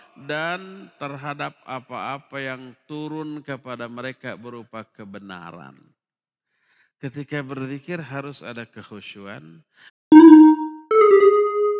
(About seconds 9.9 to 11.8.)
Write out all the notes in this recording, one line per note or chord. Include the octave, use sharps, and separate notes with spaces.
D#4
E4
D#4
A4
G#4
G4
G#4